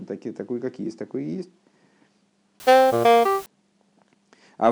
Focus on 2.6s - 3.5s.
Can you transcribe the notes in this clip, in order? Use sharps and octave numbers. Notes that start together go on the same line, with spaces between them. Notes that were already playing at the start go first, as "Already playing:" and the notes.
C4
A#2
A#3
G4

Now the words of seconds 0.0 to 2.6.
таки, такой, как есть, такой и есть.